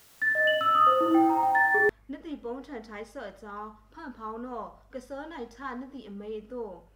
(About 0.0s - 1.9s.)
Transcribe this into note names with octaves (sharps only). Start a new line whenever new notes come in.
A6
D#5
F#7
E6
D#6
C5
E4
G5
A#5
G5
A6
G#4